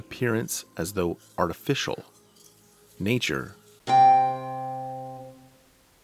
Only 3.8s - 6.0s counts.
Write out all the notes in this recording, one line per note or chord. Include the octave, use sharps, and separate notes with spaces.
C3 C4 G5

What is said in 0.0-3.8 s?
appearance as though artificial. Nature